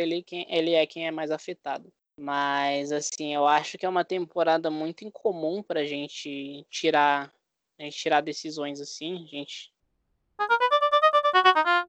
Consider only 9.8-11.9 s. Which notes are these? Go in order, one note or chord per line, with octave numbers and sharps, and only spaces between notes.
G#4
A#4
B4
D5
D5
D5
D#5
D5
D5
F#4
F#4
D#4
F4